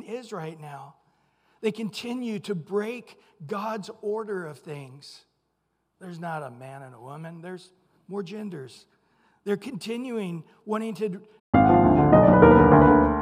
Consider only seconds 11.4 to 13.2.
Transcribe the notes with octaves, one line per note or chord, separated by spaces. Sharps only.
G#1 F5
F3 F#5
F5
D2
D3
B1 D#5
B1 D5
B4
D#2 A#4
B4
D3 A#4
D2 A#4
B4
D2 A#4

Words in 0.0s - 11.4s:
is right now. They continue to break God's order of things. There's not a man and a woman, there's more genders. They're continuing wanting to